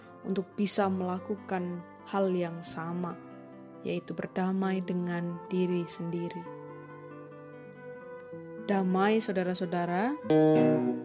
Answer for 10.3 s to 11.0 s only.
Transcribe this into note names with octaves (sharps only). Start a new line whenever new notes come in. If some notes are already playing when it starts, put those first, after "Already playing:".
Already playing: D#3
B2